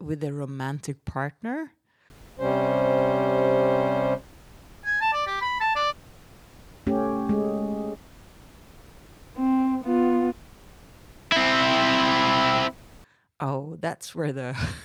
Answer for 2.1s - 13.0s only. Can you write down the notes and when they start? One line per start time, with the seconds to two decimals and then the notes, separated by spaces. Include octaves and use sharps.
2.40 C3 G3 C#4 C5
4.85 G#5
5.01 A5
5.13 D5
5.27 G4
5.42 B5
5.60 A5
5.76 D5
6.87 A3 C#4 G4
7.29 G#3
9.37 C4
9.84 B3 F4
11.32 C4 E4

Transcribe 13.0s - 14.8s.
oh, that's where the